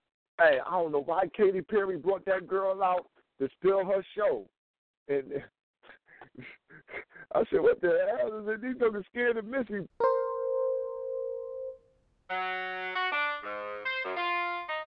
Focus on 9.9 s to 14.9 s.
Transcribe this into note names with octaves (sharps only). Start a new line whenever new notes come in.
A#4 C5
F#3
F#4
D4
G#2
C5
F#2
F4
D#4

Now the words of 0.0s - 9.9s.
Hey, I don't know why Katy Perry brought that girl out to steal her show. And I said, what the hell is it? These niggas scared of Missy.